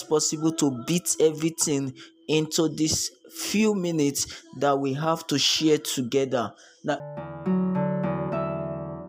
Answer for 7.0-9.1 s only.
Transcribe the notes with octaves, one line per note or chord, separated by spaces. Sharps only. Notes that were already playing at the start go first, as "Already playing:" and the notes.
Already playing: D3 G#5
E2
F#3
D3
E2
E2 E5